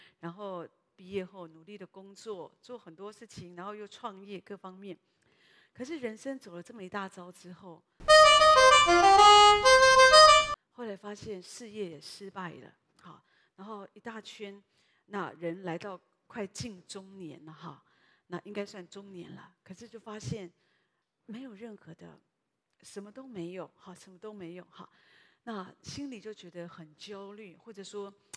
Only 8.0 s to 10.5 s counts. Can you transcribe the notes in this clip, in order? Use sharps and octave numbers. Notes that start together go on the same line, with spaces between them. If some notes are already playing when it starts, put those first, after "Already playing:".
D#5
D5
D#5
C5
D5
F4
G4
G#4
C5
C5
C5
D#5
D5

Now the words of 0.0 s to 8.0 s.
然后毕业后努力的工作，做很多事情，然后又创业各方面。可是人生走了这么一大招之后，